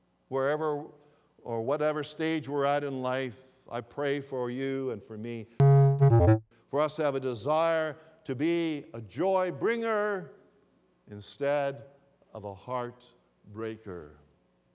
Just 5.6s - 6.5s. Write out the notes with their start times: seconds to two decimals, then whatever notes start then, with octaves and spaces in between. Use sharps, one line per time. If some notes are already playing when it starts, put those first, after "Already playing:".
Already playing: C#3
6.01 C#3
6.10 A#2
6.19 F2
6.27 A2